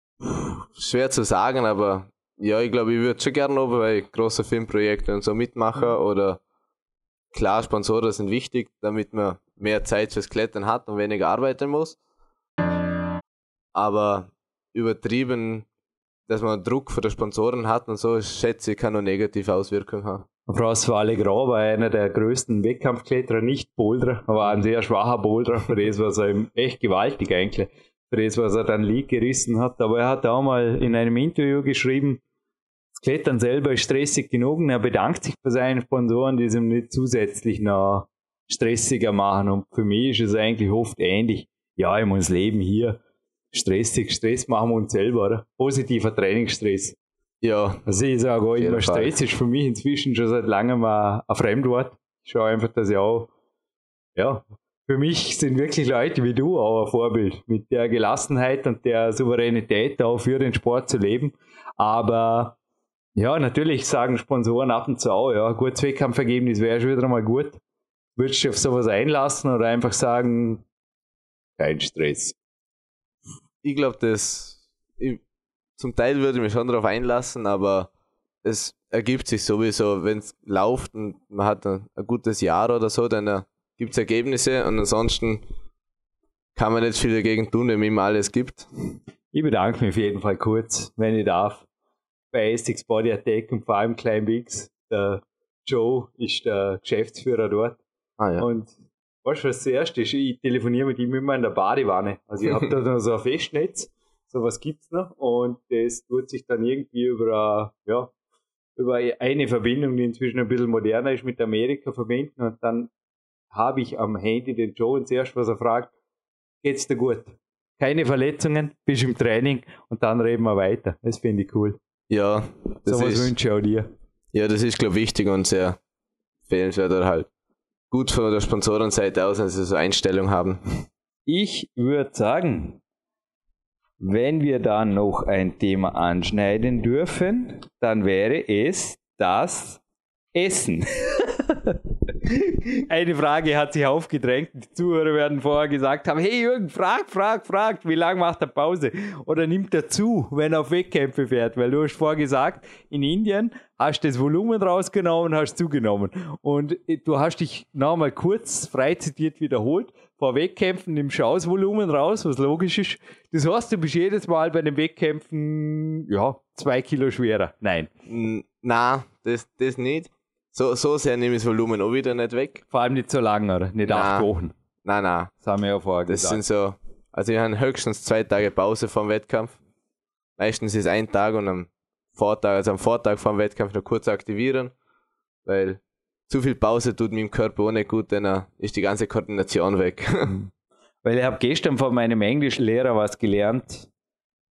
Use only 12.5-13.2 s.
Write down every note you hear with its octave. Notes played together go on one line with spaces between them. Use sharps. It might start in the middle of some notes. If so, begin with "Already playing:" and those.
F2 D4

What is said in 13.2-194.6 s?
Aber übertrieben, dass man Druck von den Sponsoren hat und so, schätze ich, kann nur negative Auswirkungen haben. François Allegro war einer der größten Wettkampfkletterer, nicht Boulderer, aber ein sehr schwacher Boulderer, für das war er echt gewaltig eigentlich, für das, was er dann League gerissen hat. Aber er hat auch mal in einem Interview geschrieben, das Klettern selber ist stressig genug und er bedankt sich bei seinen Sponsoren, die es ihm nicht zusätzlich noch stressiger machen. Und für mich ist es eigentlich oft ähnlich. Ja, ich muss leben hier. Stressig, Stress machen wir uns selber, oder? Positiver Trainingsstress. Ja, Also ich sage auch immer. Stress ist für mich inzwischen schon seit langem ein, ein Fremdwort. Ich schaue einfach, dass ich auch, ja, für mich sind wirklich Leute wie du auch ein Vorbild, mit der Gelassenheit und der Souveränität auch für den Sport zu leben. Aber ja, natürlich sagen Sponsoren ab und zu auch, ja, gutes Wettkampfergebnis wäre schon wieder mal gut. Würdest du dich auf sowas einlassen oder einfach sagen, kein Stress? ich glaube, das ich, zum Teil würde ich mich schon darauf einlassen, aber es ergibt sich sowieso, wenn es läuft und man hat ein, ein gutes Jahr oder so, dann äh, gibt es Ergebnisse und ansonsten kann man nicht viel dagegen tun, wenn man ihm alles gibt. Ich bedanke mich auf jeden Fall kurz, wenn ich darf, bei Essex Body Attack und vor allem Klein Bigs. Der Joe ist der Geschäftsführer dort. Ah ja. Und weißt du, was zuerst ist? Ich telefoniere mit ihm immer in der Badewanne. Also ich habe da so ein Festnetz, sowas gibt's noch. Und das tut sich dann irgendwie über, ja, über eine Verbindung, die inzwischen ein bisschen moderner ist, mit Amerika verbinden. Und dann habe ich am Handy den Joe und zuerst, was er fragt, geht's dir gut? Keine Verletzungen, bist im Training und dann reden wir weiter. Das finde ich cool. Ja, das So was ist, wünsche ich auch dir. ja, das ist, glaube ich, wichtig und sehr empfehlenswert oder halt gut von der Sponsorenseite aus, wenn sie so Einstellung haben. Ich würde sagen, wenn wir da noch ein Thema anschneiden dürfen, dann wäre es das Essen. Eine Frage hat sich aufgedrängt. Die Zuhörer werden vorher gesagt haben, hey Jürgen, frag, frag, frag, wie lange macht er Pause? Oder nimmt er zu, wenn er auf Wettkämpfe fährt? Weil du hast vorher gesagt, in Indien hast du das Volumen rausgenommen, hast zugenommen. Und du hast dich nochmal kurz frei zitiert wiederholt. Vor Wettkämpfen nimmst du das Volumen raus, was logisch ist. Das heißt, du bist jedes Mal bei den Wettkämpfen, ja, zwei Kilo schwerer. Nein. Na, das, das nicht. So, so sehr nehme ich das Volumen auch wieder nicht weg. Vor allem nicht so lang, oder? Nicht acht Nein. Wochen. Nein, nein. Das haben wir ja vorher Das gesagt. sind so, also ich habe höchstens zwei Tage Pause vom Wettkampf. Meistens ist ein Tag und am Vortag, also am Vortag vom Wettkampf noch kurz aktivieren, weil zu viel Pause tut meinem Körper auch nicht gut, dann ist die ganze Koordination weg. Weil ich habe gestern von meinem Englischlehrer was gelernt.